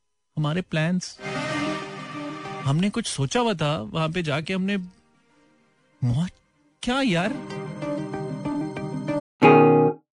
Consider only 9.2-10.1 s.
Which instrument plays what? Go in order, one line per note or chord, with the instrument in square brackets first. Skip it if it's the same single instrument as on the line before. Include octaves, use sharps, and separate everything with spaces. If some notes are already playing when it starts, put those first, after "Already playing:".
[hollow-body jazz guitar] B2 D#3 C#4 G#4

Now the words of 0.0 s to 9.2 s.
हमारे प्लान्स हमने कुछ सोचा हुआ था वहाँ पे जाके हमने क्या यार?